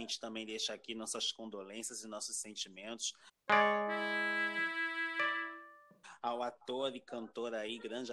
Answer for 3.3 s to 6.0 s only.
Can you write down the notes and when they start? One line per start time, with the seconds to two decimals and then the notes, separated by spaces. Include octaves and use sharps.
3.50 G#3 C#5 D5
3.89 E4
5.20 D5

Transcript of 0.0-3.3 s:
gente também deixa aqui nossas condolências e nossos sentimentos